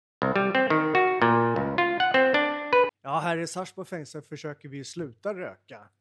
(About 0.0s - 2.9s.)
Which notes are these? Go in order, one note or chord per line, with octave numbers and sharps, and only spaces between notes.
C2
G3
C4
D#3
F#4
A#2
C#2
F4
F#5
C4
D4
B4